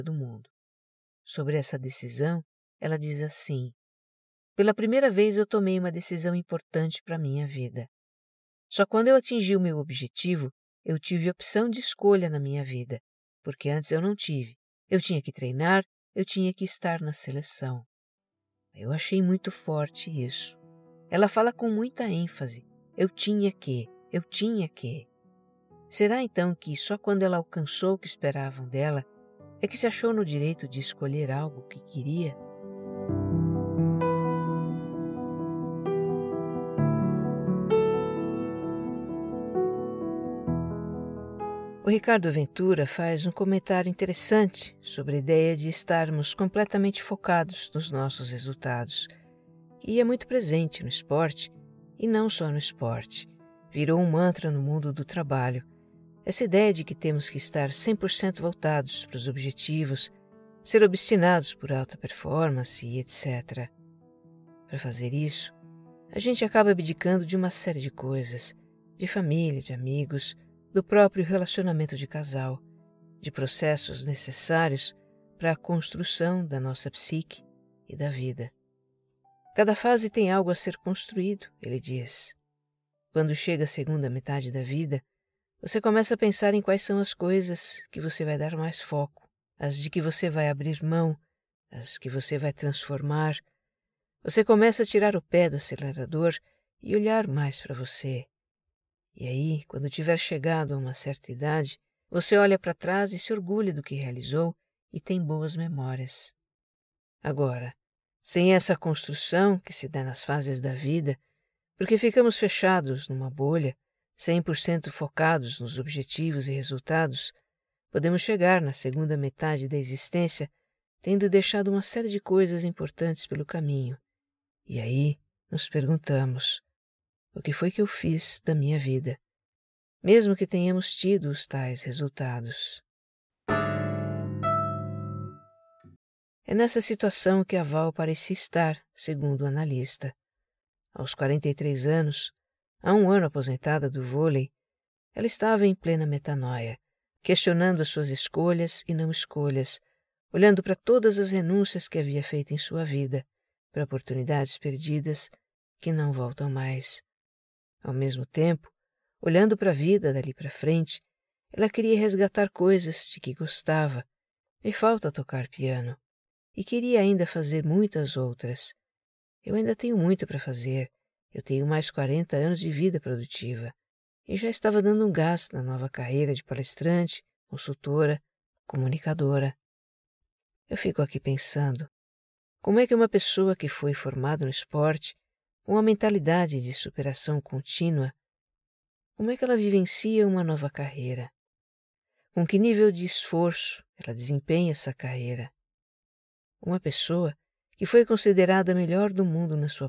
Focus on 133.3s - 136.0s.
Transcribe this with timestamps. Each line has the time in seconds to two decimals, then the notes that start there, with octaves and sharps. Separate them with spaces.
133.49 G#2 D3 F#3 A3 D4 G#4
134.43 E5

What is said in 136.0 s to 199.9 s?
É nessa situação que a Val parecia estar, segundo o analista. Aos 43 anos, há um ano aposentada do vôlei, ela estava em plena metanoia, questionando as suas escolhas e não escolhas, olhando para todas as renúncias que havia feito em sua vida, para oportunidades perdidas que não voltam mais. Ao mesmo tempo, Olhando para a vida dali para frente, ela queria resgatar coisas de que gostava. Me falta tocar piano. E queria ainda fazer muitas outras. Eu ainda tenho muito para fazer. Eu tenho mais 40 anos de vida produtiva. E já estava dando um gás na nova carreira de palestrante, consultora, comunicadora. Eu fico aqui pensando: como é que uma pessoa que foi formada no esporte, com uma mentalidade de superação contínua, como é que ela vivencia uma nova carreira? Com que nível de esforço ela desempenha essa carreira? Uma pessoa que foi considerada a melhor do mundo na sua